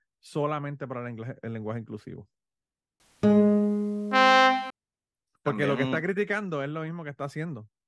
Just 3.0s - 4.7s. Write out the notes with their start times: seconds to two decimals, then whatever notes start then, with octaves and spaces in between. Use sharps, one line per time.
3.23 G#3
4.13 C4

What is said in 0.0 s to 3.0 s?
solamente para el, inglés- el lenguaje inclusivo.